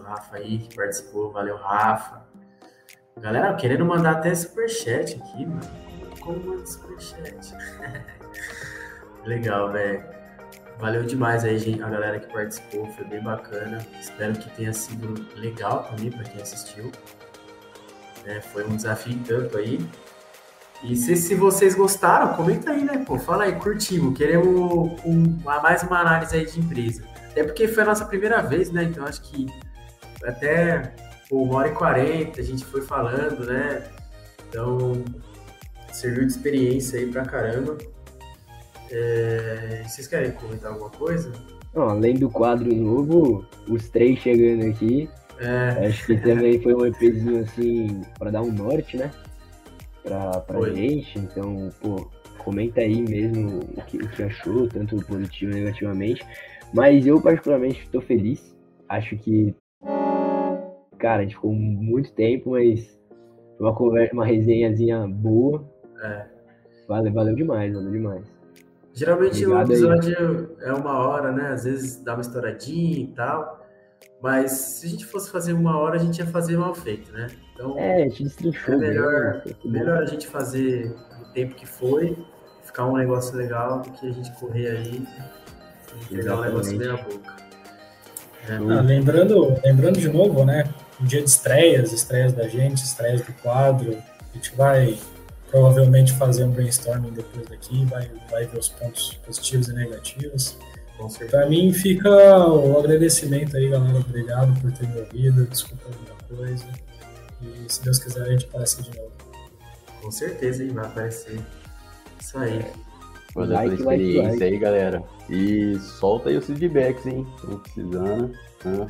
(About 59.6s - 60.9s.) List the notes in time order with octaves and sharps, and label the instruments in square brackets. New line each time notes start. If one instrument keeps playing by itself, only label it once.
[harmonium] F#3 G#3 C#4 D4